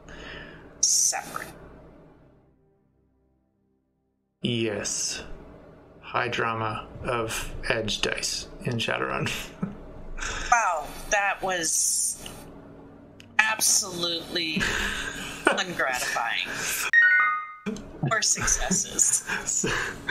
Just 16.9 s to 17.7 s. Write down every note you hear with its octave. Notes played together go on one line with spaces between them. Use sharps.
A#6
F#6
C7
D#6